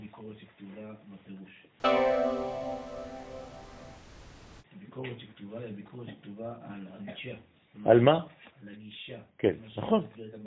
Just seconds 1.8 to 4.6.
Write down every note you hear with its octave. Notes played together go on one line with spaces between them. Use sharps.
C3 B3 C4 D5 E5 C#7